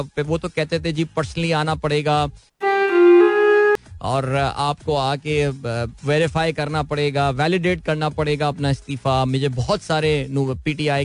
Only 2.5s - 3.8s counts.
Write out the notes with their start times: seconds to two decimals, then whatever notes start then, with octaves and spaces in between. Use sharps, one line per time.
2.63 G4
2.91 F4
3.20 G#4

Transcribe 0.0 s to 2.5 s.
वो तो कहते थे, जी, पर्सनली आना पड़ेगा।